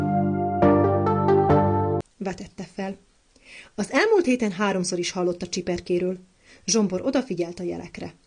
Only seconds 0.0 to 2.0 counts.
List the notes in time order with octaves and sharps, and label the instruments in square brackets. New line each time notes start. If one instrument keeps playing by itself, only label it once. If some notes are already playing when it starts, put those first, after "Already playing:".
Already playing: [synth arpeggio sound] G2 D3 G3 D4 F4 F5
G2 D3 G3 D4 F4 A#4 D5
G4
A4
G4
G2 D3 G3 D4 F4 A4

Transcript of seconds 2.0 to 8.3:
vetette fel. Az elmúlt héten háromszor is hallott a csiperkéről. Zsombor odafigyelt a jelekre.